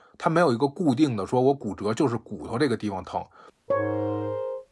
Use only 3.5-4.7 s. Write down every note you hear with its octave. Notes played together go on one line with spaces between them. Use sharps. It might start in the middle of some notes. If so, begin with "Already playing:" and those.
G#2 G#4 A#4 C5 C#5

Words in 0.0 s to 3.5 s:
它没有一个固定的，说我骨折就是骨头这个地方疼，